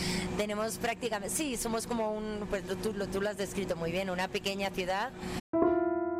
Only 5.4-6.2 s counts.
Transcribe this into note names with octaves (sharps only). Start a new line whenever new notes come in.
E4
F4